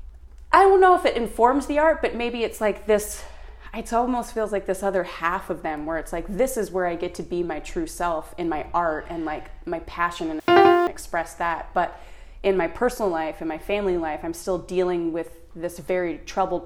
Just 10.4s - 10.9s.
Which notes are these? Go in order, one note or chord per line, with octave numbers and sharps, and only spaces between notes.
F4
G4
F4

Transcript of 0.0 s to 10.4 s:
I don't know if it informs the art, but maybe it's like this. It almost feels like this other half of them where it's like, this is where I get to be my true self in my art and like my passion and